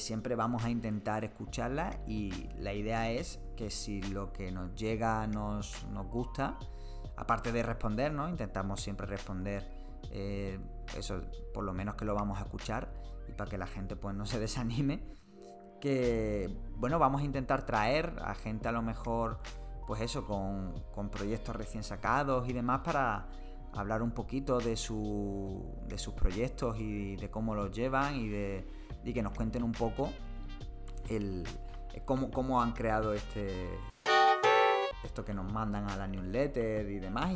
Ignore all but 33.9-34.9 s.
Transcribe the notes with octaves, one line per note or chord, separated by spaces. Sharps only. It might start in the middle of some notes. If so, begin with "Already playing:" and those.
F#4 A4 D#5 G5
G4 A4 B4 C#5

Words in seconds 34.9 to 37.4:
esto que nos mandan a la newsletter y demás